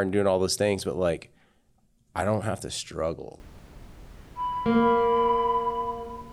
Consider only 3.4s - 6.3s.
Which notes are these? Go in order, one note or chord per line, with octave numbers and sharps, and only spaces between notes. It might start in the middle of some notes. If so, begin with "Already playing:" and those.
B5
A#3